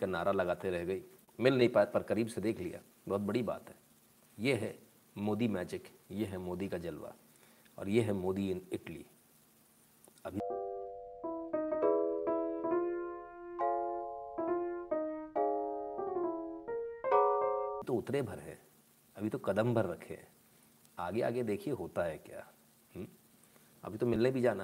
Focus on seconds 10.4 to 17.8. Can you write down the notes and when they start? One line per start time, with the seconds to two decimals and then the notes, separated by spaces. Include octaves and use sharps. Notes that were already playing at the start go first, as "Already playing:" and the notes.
Already playing: B4 D5 F5
10.50 G4
11.24 E4
11.53 D#4
11.71 D#4
11.82 E4 G#4 B4 D5
12.27 E4
12.64 E4
12.71 F4
13.59 A4 C#5 F5 G#5 C6
14.38 E4
14.48 F4
14.91 D#4
15.35 D#4 G#4 C#5 F5 G#5
15.98 G4
16.07 F#4
16.15 F4
16.23 E4
16.68 A#4
17.04 C5
17.11 G#4 B4 C#5 F#5 A#5 D6
17.41 C5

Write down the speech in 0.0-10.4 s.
का नारा लगाते रह गई। मिल नहीं पाए, पर करीब से देख लिया। बहुत बड़ी बात है। ये है मोदी मैजिक। ये है मोदी का जलवा। और ये है मोदी इन इटली। अभी